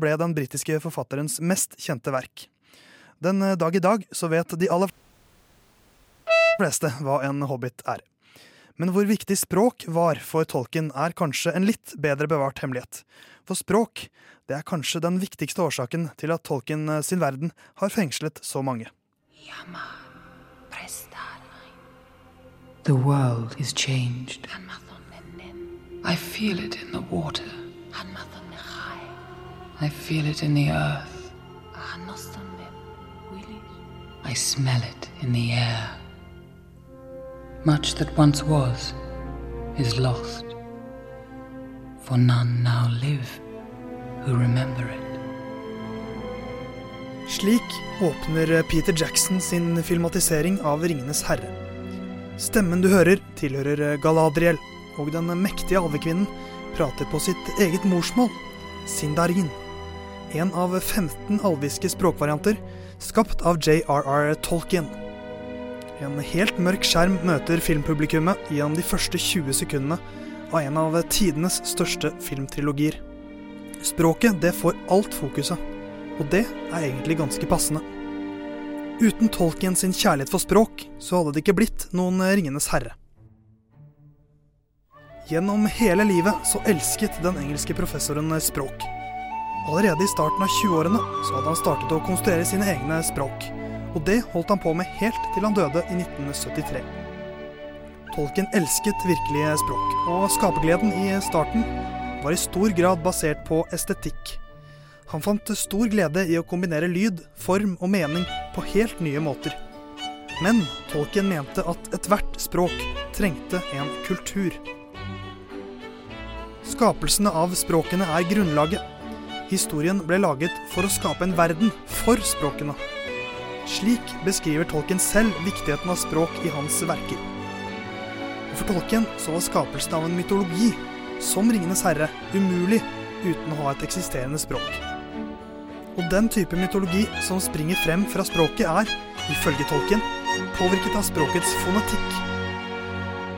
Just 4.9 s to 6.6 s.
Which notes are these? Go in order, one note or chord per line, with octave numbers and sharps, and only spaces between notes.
E5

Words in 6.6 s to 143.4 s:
fleste hva en hobbit er. Men hvor viktig språk var for tolken, er kanskje en litt bedre bevart hemmelighet. For språk det er kanskje den viktigste årsaken til at tolken eh, sin verden har fengslet så mange. The world is changed. I feel it in the water. I feel it in the earth. I smell it in the air. Much that once was is lost. For none now live who remember it. Slik åpner Peter Jackson sin filmatisering av Ringenes herre. Stemmen du hører, tilhører Galadriel, og den mektige alvekvinnen prater på sitt eget morsmål, sindarin. En av 15 alviske språkvarianter, skapt av J.R.R. Tolkien. En helt mørk skjerm møter filmpublikummet gjennom de første 20 sekundene av en av tidenes største filmtrilogier. Språket det får alt fokuset, og det er egentlig ganske passende. Uten Tolkien sin kjærlighet for språk, så hadde det ikke blitt noen Ringenes herre. Gjennom hele livet så elsket den engelske professoren språk. Allerede i starten av 20-årene så hadde han startet å konstruere sine egne språk, og det holdt han på med helt til han døde i 1973. Tolkien elsket virkelige språk, og skapergleden i starten var i stor grad basert på estetikk. Han fant stor glede i å kombinere lyd, form og mening på helt nye måter. Men Tolkien mente at ethvert språk trengte en kultur. Skapelsene av språkene er grunnlaget. Historien ble laget for å skape en verden for språkene. Slik beskriver Tolkien selv viktigheten av språk i hans verker. Og For Tolkien så var skapelsen av en mytologi, som Ringenes herre, umulig uten å ha et eksisterende språk. Og den type mytologi som springer frem fra språket, er, ifølge tolken, påvirket av språkets fonetikk.